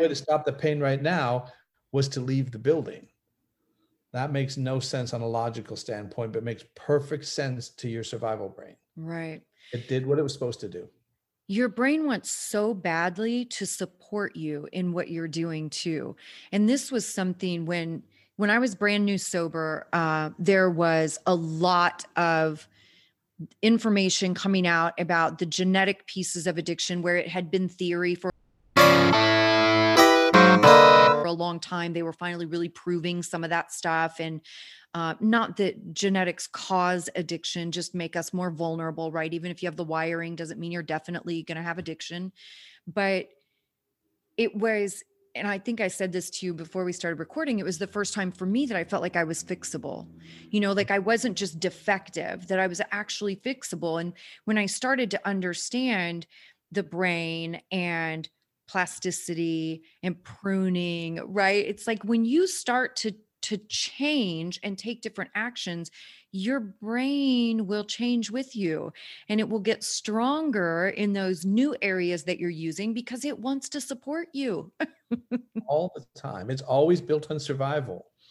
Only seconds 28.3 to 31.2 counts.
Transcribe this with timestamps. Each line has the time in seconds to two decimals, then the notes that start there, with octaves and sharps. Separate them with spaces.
28.77 C#3 F3 C#4 D5 B5
29.13 E4 A4
29.97 E4 G4 B4 D#5
30.34 G#2 F#3 C5 F5 C#6
30.63 C2 D3 A#3 B4 D#5 E6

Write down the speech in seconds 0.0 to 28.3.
way to stop the pain right now was to leave the building. That makes no sense on a logical standpoint, but makes perfect sense to your survival brain. Right. It did what it was supposed to do. Your brain wants so badly to support you in what you're doing too. And this was something when when I was brand new sober, uh, there was a lot of information coming out about the genetic pieces of addiction where it had been theory for